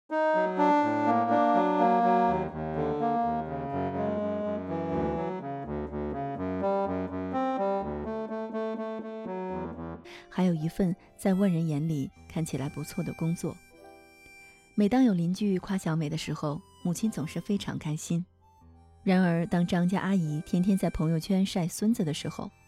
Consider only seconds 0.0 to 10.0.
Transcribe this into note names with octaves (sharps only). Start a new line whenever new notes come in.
D#4
F#3
D4
A2
A#3
D4
F#3
A#3
F#3
D#2
D#2
D3
A#3
D#2
C#3
F#2
G#3
F#2
F#2
E3
D2
F#3
C#3
D2
D2
C#3
F#2
G3
F#2
F#2
C4
G3
D2
A3
A3
A3
A3
A3
F#3
E2
E2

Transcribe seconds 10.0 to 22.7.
还有一份在外人眼里看起来不错的工作。每当有邻居夸小美的时候，母亲总是非常开心。然而，当张家阿姨天天在朋友圈晒孙子的时候，